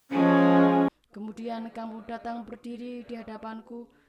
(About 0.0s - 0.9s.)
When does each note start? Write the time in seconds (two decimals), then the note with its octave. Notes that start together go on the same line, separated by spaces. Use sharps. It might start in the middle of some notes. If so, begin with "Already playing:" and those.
0.10 F3 G#3 C#4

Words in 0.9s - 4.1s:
Kemudian kamu datang berdiri di hadapanku